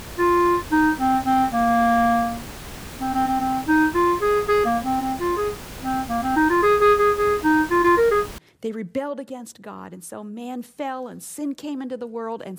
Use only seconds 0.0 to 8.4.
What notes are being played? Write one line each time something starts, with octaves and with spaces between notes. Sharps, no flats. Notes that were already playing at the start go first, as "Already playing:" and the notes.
F4
D#4
C4
C4
A#3
C4
C4
C4
C4
D#4
F4
G#4
G#4
A#3
C4
C4
F4
G#4
C4
A#3
C4
D#4
F4
G#4
G#4
G#4
G#4
D#4
F4
F4
A#4
G#4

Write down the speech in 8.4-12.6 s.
They rebelled against God, and so man fell and sin came into the world, and